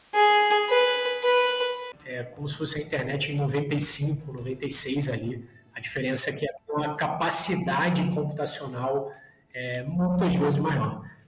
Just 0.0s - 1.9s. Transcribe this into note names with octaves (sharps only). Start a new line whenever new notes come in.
G#4
B4
B4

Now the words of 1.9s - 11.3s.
é, como se fosse a internet em 95, 96 ali, a diferença é que é uma capacidade computacional é, muitas vezes maior.